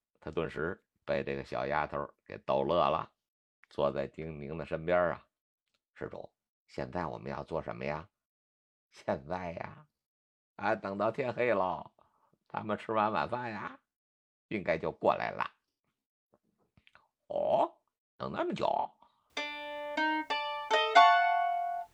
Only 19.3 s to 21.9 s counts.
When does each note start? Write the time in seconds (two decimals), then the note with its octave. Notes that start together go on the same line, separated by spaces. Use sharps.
19.37 D4
19.97 D#4
20.30 D5 A5
20.71 A4 D#5
20.95 F5 F#5 A5 C#6